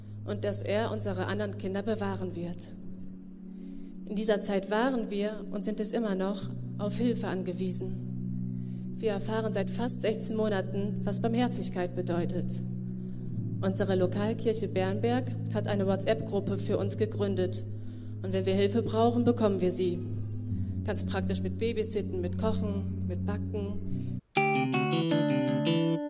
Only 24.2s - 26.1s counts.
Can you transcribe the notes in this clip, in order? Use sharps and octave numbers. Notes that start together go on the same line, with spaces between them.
D2 G4
C3
D2 F#4
E3
D2 D4
C3
D2
E3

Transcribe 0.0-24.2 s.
und dass er unsere anderen Kinder bewahren wird. In dieser Zeit waren wir und sind es immer noch auf Hilfe angewiesen. Wir erfahren seit fast 16 Monaten, was Barmherzigkeit bedeutet. Unsere Lokalkirche Bernberg hat eine WhatsApp-Gruppe für uns gegründet. Und wenn wir Hilfe brauchen, bekommen wir sie. Ganz praktisch mit Babysitten, mit Kochen, mit Backen.